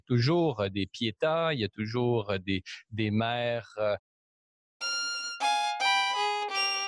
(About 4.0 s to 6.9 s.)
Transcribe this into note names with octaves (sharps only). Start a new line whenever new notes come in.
F6
F5 G#5
G5 B5
G#4
G4 F7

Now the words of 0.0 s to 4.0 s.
toujours euh, des piétas, il y a toujours des, des mères